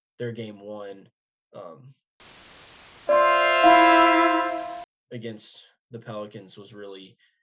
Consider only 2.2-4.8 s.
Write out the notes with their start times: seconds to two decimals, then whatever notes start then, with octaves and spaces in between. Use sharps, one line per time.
3.09 F4 C5 D5 E5 C6
3.64 E4 F5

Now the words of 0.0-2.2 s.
their game one um,